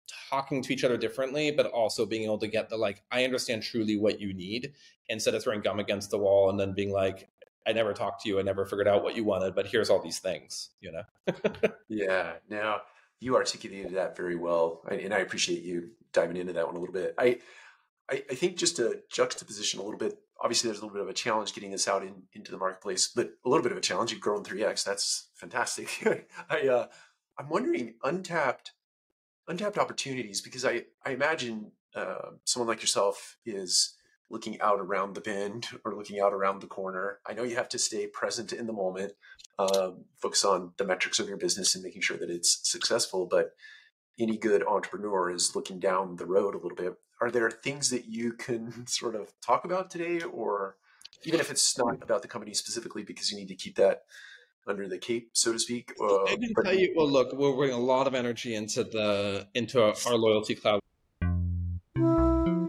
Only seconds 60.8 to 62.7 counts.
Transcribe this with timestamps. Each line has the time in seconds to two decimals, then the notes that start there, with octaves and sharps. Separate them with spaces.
61.22 F2
61.96 C3 E4
62.18 B1
62.46 F3